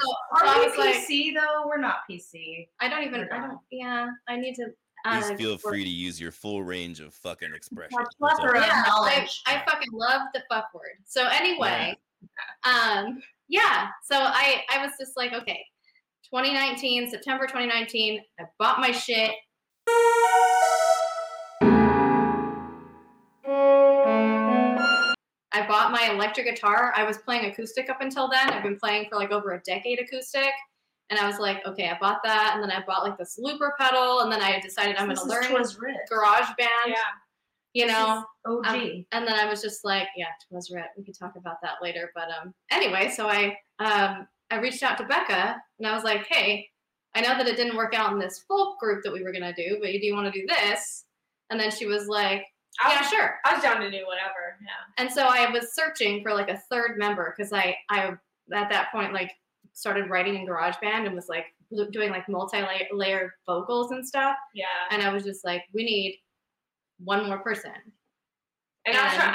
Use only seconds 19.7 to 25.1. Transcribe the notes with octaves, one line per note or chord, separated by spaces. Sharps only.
A#4
F#5
E5
E2 C#3 G3 A3 B3
C#4
A3
B3
F6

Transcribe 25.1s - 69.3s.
I bought my electric guitar. I was playing acoustic up until then. I've been playing for like over a decade acoustic. And I was like, okay, I bought that, and then I bought like this looper pedal, and then I decided I'm gonna learn Twas GarageBand. yeah. You know, OG. um, and then I was just like, yeah, was right. We could talk about that later. But um, anyway, so I um, I reached out to Becca and I was like, hey, I know that it didn't work out in this folk group that we were gonna do, but do you want to do this? And then she was like, I yeah, was, sure. I was down to do whatever. Yeah. And so I was searching for like a third member because I I at that point like started writing in GarageBand and was like doing like multi-layered vocals and stuff. Yeah. And I was just like, we need one more person. And I was trying.